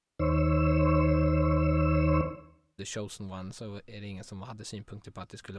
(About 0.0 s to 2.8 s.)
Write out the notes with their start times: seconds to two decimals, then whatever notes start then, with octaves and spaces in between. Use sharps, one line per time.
0.19 D#2 D#3 C5 C#5 E6